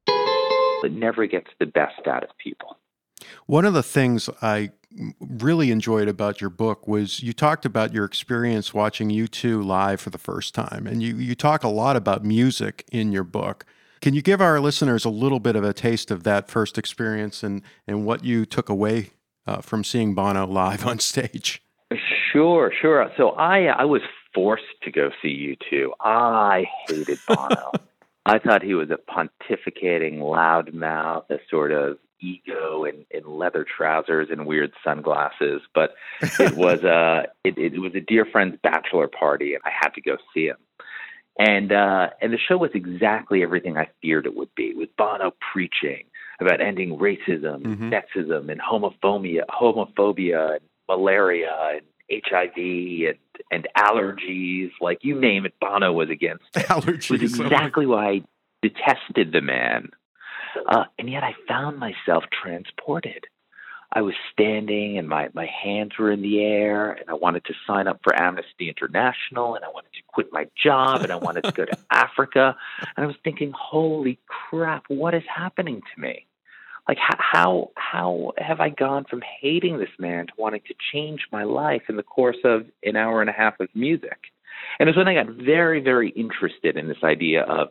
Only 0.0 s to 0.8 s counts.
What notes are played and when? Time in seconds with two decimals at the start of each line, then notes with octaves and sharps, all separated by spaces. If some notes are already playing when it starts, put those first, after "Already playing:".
0.08 G#4 B4
0.26 A4 C5
0.50 A4 C5